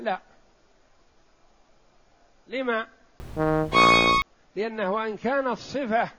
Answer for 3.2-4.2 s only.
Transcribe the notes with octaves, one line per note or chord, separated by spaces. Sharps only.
D#3
A#1 C#6 D#6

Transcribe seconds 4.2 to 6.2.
لأنه إن كانت صفة